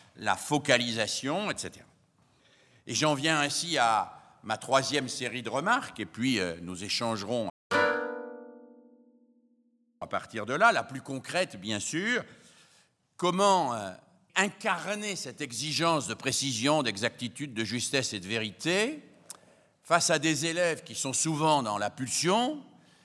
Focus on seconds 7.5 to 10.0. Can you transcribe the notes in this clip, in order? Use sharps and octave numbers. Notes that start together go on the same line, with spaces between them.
A#3 B3 D4 E4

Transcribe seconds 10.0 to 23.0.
à partir de là, la plus concrète bien sûr, comment euh, incarner cette exigence de précision, d'exactitude, de justesse et de vérité face à des élèves qui sont souvent dans la pulsion,